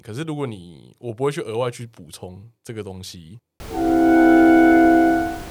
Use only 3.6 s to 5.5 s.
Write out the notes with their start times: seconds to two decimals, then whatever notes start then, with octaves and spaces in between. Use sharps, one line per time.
3.72 C4 E4 G4 A4 F5 F#5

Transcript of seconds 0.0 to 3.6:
可是如果你我不会去额外去补充这个东西。